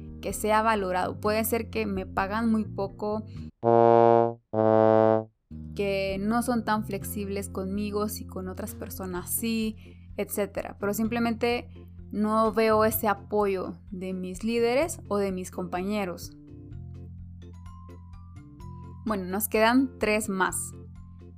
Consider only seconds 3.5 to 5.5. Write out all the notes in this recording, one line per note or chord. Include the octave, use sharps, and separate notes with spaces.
A#2
A2